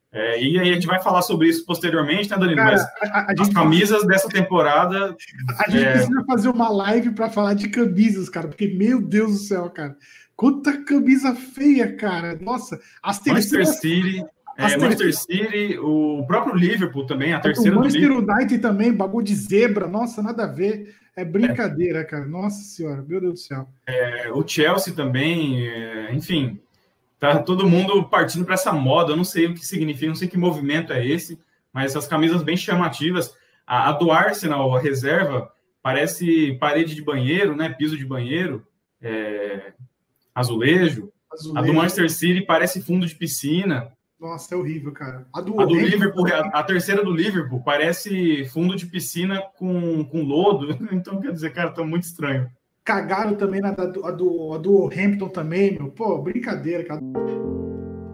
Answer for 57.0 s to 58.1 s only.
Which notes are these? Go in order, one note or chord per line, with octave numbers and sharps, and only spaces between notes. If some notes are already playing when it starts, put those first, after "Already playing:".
Already playing: C3
A3 G4 A#4
F2